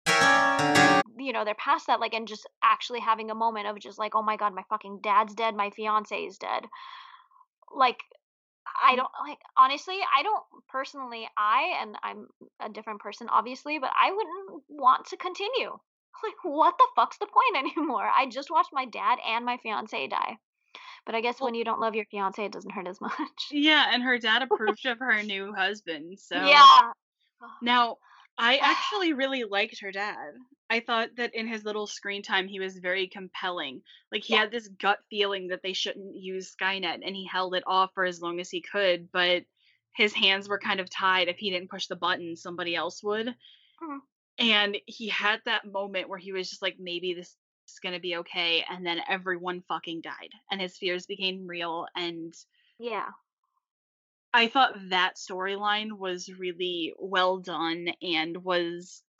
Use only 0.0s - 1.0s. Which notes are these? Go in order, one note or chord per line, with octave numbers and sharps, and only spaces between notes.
A#4 C#5 E5 G5 G#5
C#4 D5
D3
C#3 F#3 F4 G4 C#5